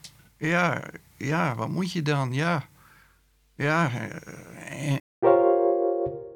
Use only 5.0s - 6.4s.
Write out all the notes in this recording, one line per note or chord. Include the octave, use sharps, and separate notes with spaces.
F4 G4 A#4 C5 C#5 F5